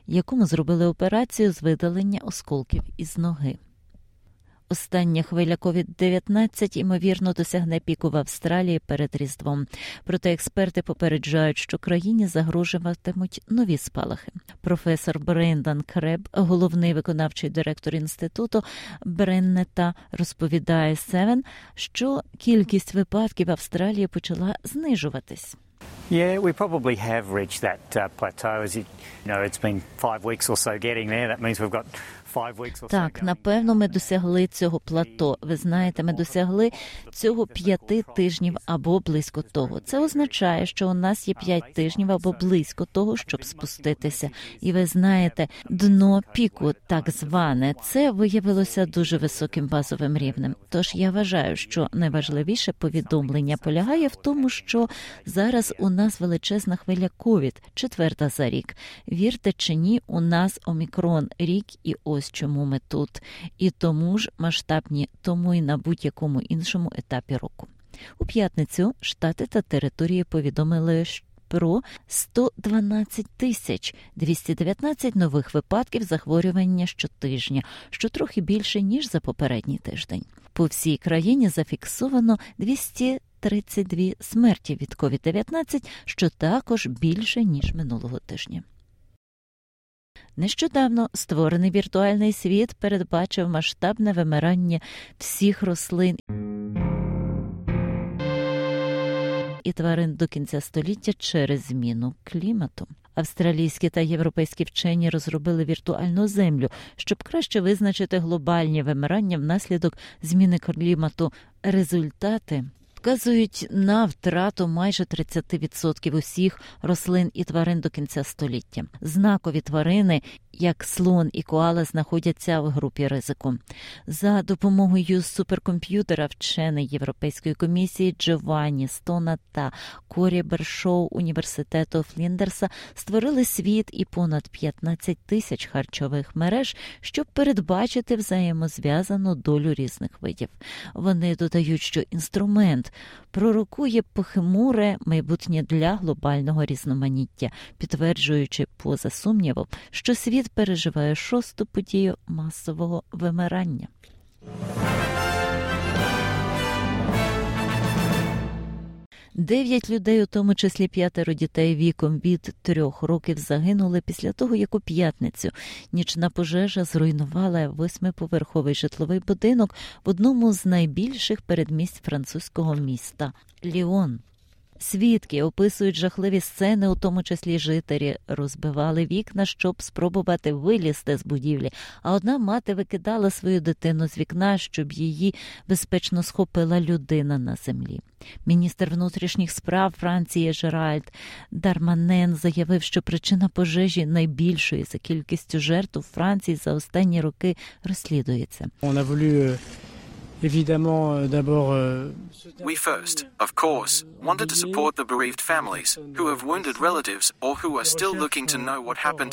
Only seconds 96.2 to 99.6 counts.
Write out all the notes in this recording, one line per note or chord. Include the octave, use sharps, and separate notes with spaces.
G#2
F#1 G#2 F3
D1 A#2 F3
D3 C5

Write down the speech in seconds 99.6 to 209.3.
і тварин до кінця століття через зміну клімату. Австралійські та європейські вчені розробили віртуальну землю, щоб краще визначити глобальні вимирання внаслідок зміни клімату. Результати вказують на втрату майже 30% усіх рослин і тварин до кінця століття. Знакові тварини як слон і коала знаходяться в групі ризику. За допомогою суперкомп'ютера вчений Європейської комісії Джованні Стона та Корі Бершоу університету Фліндерса створили світ і понад 15 тисяч харчових мереж, щоб передбачити взаємозв'язану долю різних видів. Вони додають, що інструмент пророкує похимуре майбутнє для глобального різноманіття, підтверджуючи поза сумнівом, що світ переживає шосту подію масового вимирання. Дев'ять людей, у тому числі п'ятеро дітей віком від трьох років, загинули після того, як у п'ятницю нічна пожежа зруйнувала восьмиповерховий житловий будинок в одному з найбільших передмість французького міста Ліон. Свідки описують жахливі сцени, у тому числі жителі розбивали вікна, щоб спробувати вилізти з будівлі. А одна мати викидала свою дитину з вікна, щоб її безпечно схопила людина на землі. Міністр внутрішніх справ Франції Жеральд Дарманен заявив, що причина пожежі найбільшої за кількістю жертв Франції за останні роки розслідується. Évidemment, d'abord. We first, of course, wanted to support the bereaved families who have wounded relatives or who are still looking to know what happened